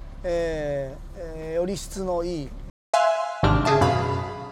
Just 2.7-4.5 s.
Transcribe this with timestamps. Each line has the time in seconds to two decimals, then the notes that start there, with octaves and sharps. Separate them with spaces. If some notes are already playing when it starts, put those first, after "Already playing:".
2.94 E5 F5 G#5 C6 E6 F#6
3.43 G#1 G#2 C3 D4 F6
3.65 C#3 G#4 E5 A5
3.81 F#2 B2 F5 B5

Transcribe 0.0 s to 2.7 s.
えー、より質のいい